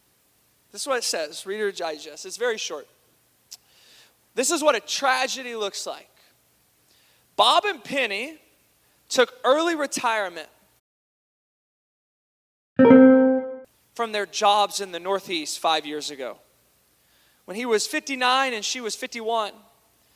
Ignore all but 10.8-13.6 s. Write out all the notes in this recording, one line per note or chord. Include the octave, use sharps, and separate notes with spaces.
C4
A#4
C4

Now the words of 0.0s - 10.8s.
This is what it says Reader's Digest. It's very short. This is what a tragedy looks like. Bob and Penny took early retirement